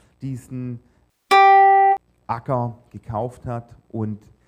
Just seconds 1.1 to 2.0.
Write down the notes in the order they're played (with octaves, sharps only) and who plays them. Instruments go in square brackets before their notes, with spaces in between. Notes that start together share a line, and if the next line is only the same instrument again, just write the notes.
[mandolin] G4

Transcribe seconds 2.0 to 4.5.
Acker gekauft hat und